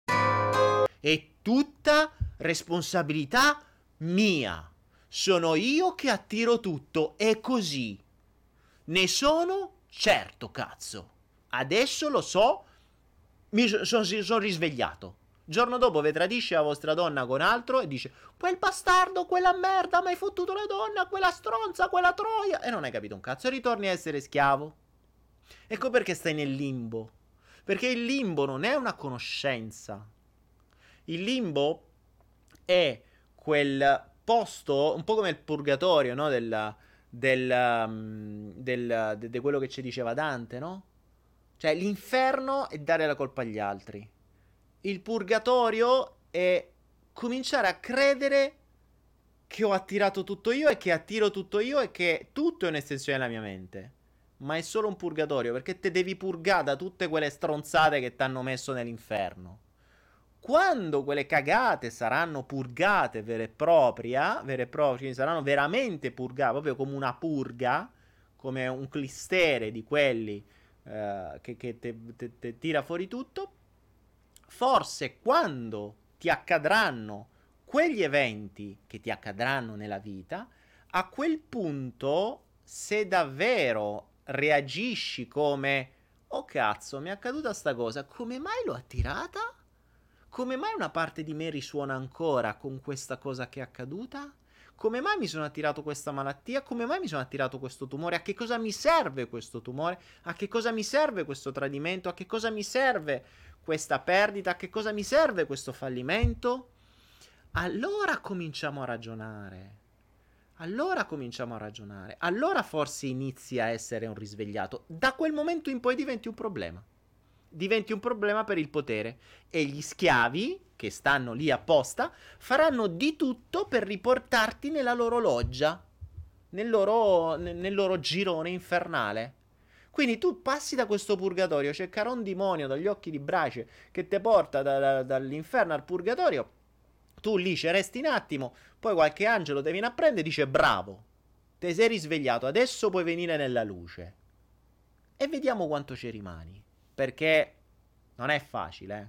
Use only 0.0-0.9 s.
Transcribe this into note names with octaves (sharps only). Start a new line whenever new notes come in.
G#2 F3 B3 B4 D5
G#4 C5